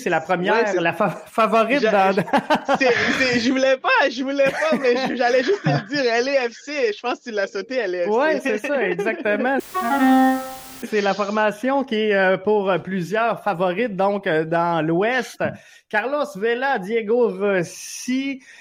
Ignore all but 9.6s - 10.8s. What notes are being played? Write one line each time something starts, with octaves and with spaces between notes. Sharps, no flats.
F#4
A#3
C#4
C4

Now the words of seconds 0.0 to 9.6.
C'est la première, la favorite dans. je voulais pas, je voulais pas, mais j'allais juste te dire LFC. Je pense que tu l'as sauté LFC. Ouais, c'est ça, exactement.